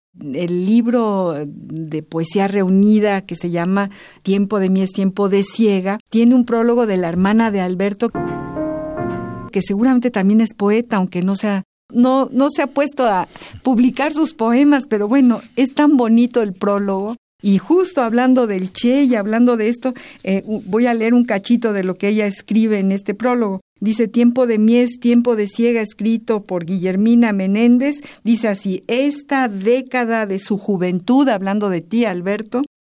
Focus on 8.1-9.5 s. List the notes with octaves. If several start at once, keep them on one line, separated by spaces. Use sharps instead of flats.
D#2 C#3 F3 F4
D#4
C2 A#2 F#3 F4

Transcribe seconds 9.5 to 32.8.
que seguramente también es poeta, aunque no sea no, no se ha puesto a publicar sus poemas, pero bueno, es tan bonito el prólogo. Y justo hablando del Che y hablando de esto, eh, voy a leer un cachito de lo que ella escribe en este prólogo. Dice, tiempo de mies, tiempo de ciega, escrito por Guillermina Menéndez. Dice así, esta década de su juventud, hablando de ti, Alberto,